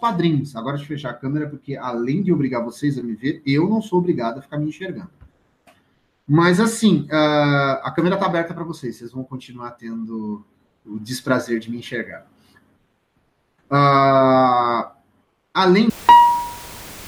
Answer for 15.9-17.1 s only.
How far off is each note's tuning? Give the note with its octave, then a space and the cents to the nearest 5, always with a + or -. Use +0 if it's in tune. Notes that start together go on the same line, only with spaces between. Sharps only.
A#5 +45